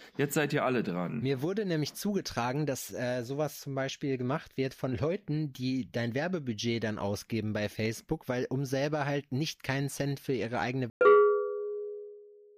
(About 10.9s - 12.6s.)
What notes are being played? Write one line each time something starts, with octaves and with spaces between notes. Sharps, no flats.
G#4 B4